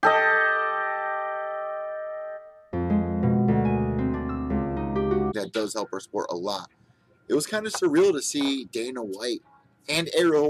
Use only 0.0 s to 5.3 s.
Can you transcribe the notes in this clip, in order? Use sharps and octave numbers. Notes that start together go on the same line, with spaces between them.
G4 A4 D#5
F2
G#3
B2
D2
G#5
C4
D4
E6
C#2
D#4
G4
F#4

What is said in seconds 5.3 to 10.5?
that does help our sport a lot. It was kind of surreal to see Dana White and Ariel